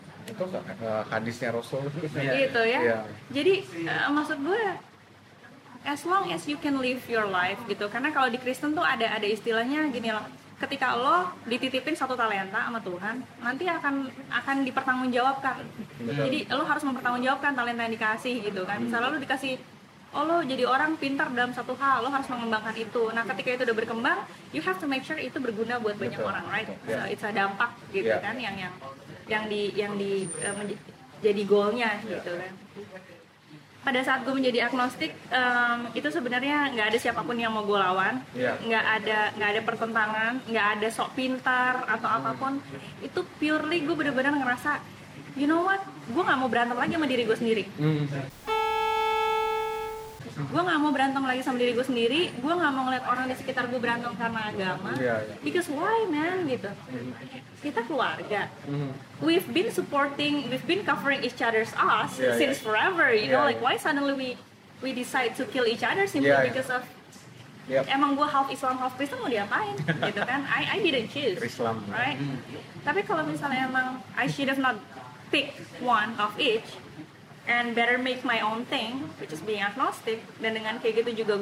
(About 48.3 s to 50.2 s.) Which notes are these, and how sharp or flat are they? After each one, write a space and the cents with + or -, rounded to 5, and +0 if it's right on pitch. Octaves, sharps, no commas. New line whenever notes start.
A4 +0 G#5 +15